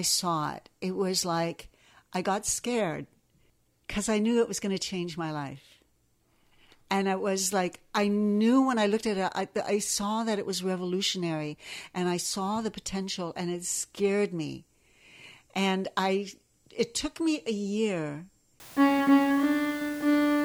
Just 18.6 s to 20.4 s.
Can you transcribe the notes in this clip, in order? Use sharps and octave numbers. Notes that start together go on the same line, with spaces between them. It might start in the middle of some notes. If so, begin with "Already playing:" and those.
C#4
C#4
D4
D4